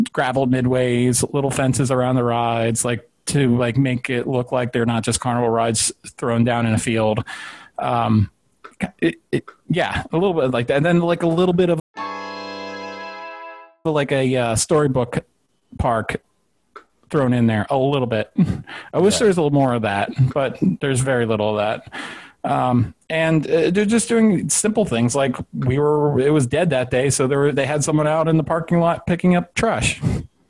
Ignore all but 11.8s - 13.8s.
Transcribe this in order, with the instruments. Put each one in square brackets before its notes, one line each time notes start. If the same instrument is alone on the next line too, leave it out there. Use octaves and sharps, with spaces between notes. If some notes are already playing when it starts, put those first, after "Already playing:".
[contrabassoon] G2 [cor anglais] E4 [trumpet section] G#4 C5 G#5 [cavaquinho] A5 C#6